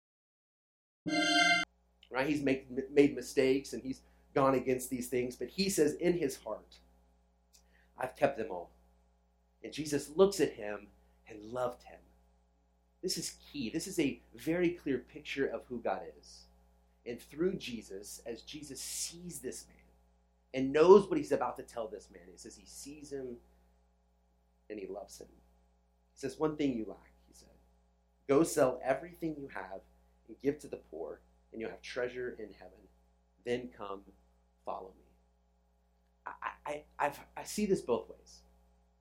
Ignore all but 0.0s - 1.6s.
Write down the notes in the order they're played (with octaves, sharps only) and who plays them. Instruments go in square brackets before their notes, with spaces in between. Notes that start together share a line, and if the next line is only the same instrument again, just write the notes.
[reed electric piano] F3 D4 D#4 [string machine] F5 G6 C7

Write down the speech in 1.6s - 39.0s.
Right? He's make, made mistakes and he's gone against these things, but he says in his heart, I've kept them all. And Jesus looks at him and loved him. This is key. This is a very clear picture of who God is. And through Jesus, as Jesus sees this man and knows what he's about to tell this man, he says he sees him and he loves him. He says, One thing you lack he said Go sell everything you have and give to the poor, and you'll have treasure in heaven. Then come, follow me. I, I, I've, I see this both ways.